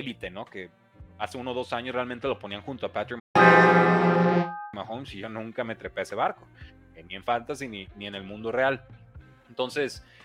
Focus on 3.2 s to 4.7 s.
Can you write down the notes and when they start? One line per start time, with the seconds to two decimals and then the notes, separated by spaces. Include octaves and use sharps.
3.35 G#2 B2 F3 G3 G#5 D#6 G6